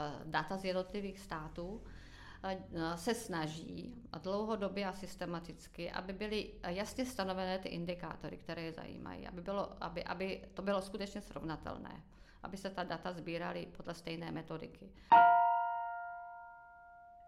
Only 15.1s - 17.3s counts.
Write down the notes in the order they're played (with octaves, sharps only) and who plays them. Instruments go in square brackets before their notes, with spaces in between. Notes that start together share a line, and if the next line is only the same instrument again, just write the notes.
[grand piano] F5 F6 [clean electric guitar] A#5 B5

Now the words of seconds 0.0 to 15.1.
data z jednotlivých států, uh, se snaží dlouhodobě a systematicky, aby byly jasně stanovené ty indikátory, které je zajímají, aby, bylo, aby, aby to bylo skutečně srovnatelné aby se ta data sbíraly podle stejné metodiky.